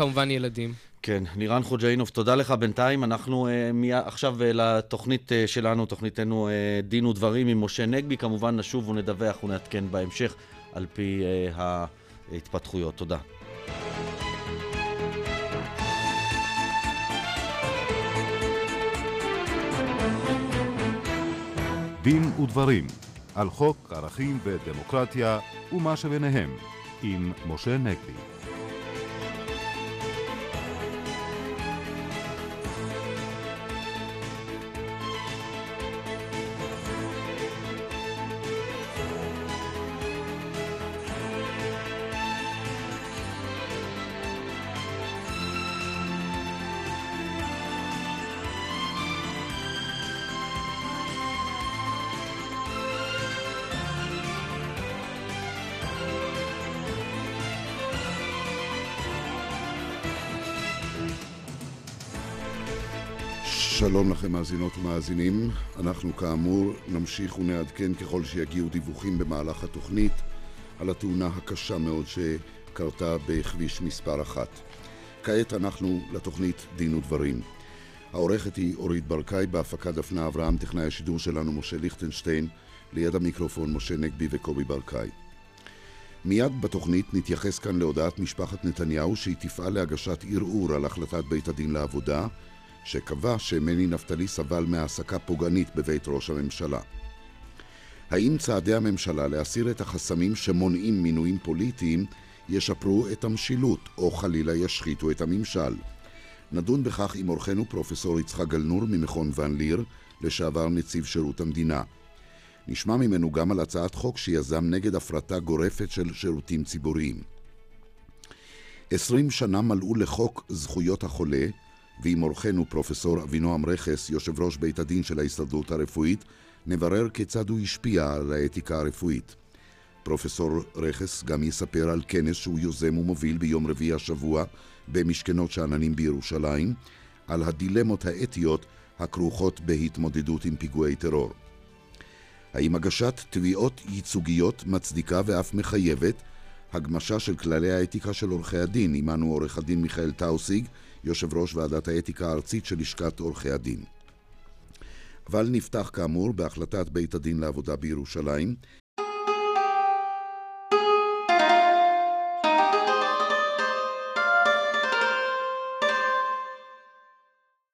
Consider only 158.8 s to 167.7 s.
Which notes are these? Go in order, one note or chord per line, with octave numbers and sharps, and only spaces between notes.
G#4
G#4
G4
G#4
F4
D#4
F4
D#4
G4
G#4
C5 D#5
D5
D#5
D5
C5 D#5
D5 F5
D5
D5
C5
A#4
C5
D5
C5